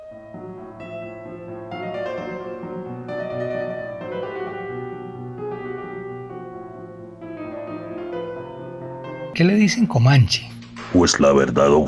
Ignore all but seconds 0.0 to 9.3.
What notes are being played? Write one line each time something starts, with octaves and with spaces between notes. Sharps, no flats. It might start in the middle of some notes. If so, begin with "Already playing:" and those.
Already playing: D#5
A2
F#3
A2
F3 E5
A2
F3
A2
F#3 F5
D#5
A#2 D5
C5
F#3 C5
A#2
F#3
B2
F#3 D5
D#5
B2 D5
D#5
F#3 D5
D#5
D5
A2
F#3 C5
B4
A2 G4
F#4
F#3 G4
B2
F#3
B2
F#3 G#4
G4
B2 F#4
G4
F#3
B2
F3 F#4
A2
F3
A2
F3 E4
D#4
A2
D4
F3 D#4
E4
A2
F4
F3 B4
C3
F3
C3
D#3 C5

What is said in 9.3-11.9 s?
qué le dicen Comanche? Pues la verdad, don